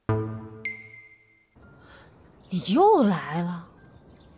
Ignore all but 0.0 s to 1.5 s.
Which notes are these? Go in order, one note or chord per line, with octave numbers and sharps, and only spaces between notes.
A2
C7